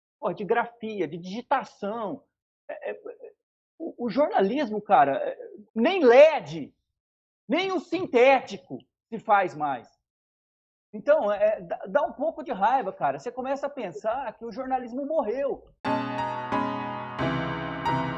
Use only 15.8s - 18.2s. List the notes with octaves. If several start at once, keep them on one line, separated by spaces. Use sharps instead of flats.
B2 G#3 C#4 A5
A#5
B2 G#3 C#4 B5
C#2 C3 E3
C#2 C3 E3 A#5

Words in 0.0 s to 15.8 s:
de grafia, de digitação. É, é, o, o, jornalismo, cara, é, nem LED, nem o sintético se faz mais. Então, é, dá um pouco de raiva, cara. Você começa a pensar que o jornalismo morreu.